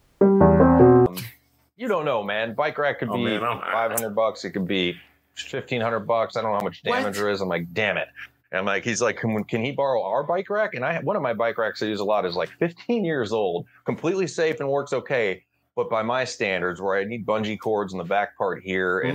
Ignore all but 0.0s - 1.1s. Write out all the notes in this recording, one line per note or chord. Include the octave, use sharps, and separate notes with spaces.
G3
E2
C4
B2